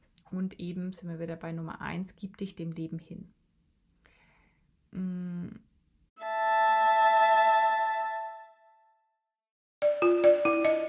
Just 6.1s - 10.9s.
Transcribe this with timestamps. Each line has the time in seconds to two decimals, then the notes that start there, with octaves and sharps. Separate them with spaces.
6.23 E5 A5
9.82 D5
10.02 F4
10.24 D5
10.45 E4
10.65 D#5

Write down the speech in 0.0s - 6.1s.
und eben sind wir wieder bei Nummer eins, gib dich dem Leben hin. Mm,